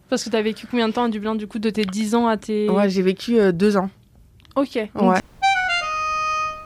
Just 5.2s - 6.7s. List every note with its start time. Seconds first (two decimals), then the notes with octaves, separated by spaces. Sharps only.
5.43 G5
5.55 F#5
5.69 F5
5.82 D#5